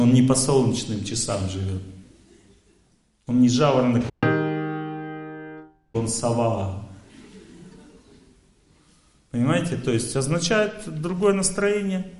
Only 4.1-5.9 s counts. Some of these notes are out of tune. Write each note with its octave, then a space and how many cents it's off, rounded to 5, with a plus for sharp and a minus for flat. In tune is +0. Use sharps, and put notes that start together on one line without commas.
D#3 +0 G#3 -25 G4 +0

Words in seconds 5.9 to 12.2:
он сова. Понимаете? То есть означает другое настроение.